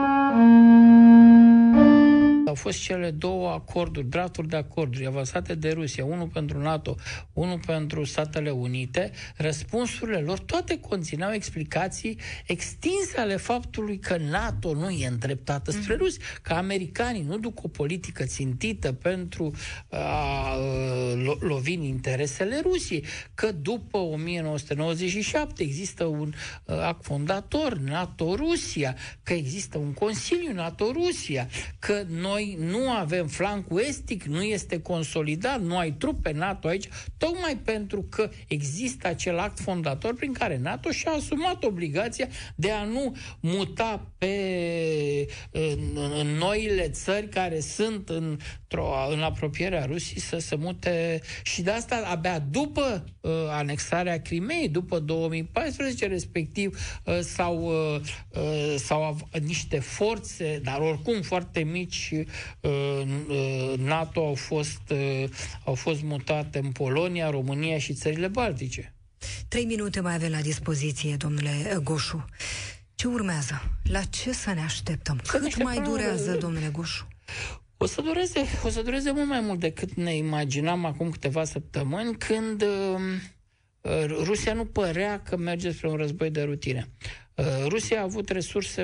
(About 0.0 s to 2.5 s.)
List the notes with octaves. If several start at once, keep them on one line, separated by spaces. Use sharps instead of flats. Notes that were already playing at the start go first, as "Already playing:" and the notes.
Already playing: C#4
A#3
D4